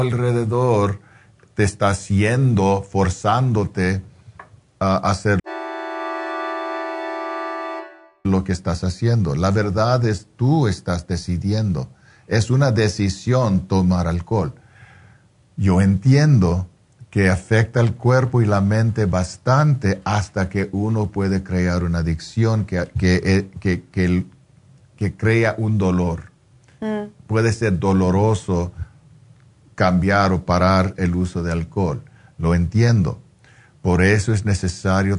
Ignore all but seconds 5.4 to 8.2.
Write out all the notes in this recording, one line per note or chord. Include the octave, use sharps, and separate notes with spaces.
E4 F#4 G4 D5 A5